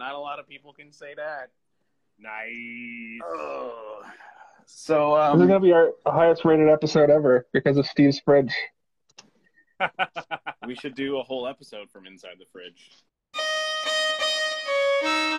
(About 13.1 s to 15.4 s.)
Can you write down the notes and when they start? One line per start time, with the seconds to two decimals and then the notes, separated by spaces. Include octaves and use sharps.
13.35 D#5
13.85 D#5
14.20 D#5
14.66 C#5
15.02 D#4 E6